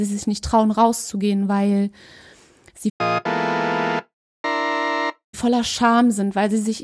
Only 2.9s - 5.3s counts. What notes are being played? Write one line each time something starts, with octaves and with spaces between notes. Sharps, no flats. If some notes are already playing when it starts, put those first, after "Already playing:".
A#2 F3 F4 G#4 D#5 D#6
E3 G#3 A#3 B3 F4 A4
D4 E4 A#4 A#5 C6